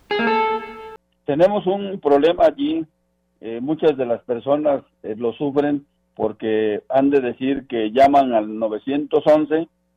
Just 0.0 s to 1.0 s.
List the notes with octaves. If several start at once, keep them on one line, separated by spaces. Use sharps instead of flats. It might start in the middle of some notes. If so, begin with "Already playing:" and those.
G#4
A#3
A4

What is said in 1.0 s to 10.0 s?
tenemos un problema allí, eh, muchas de las personas eh, lo sufren porque han de decir que llaman al 911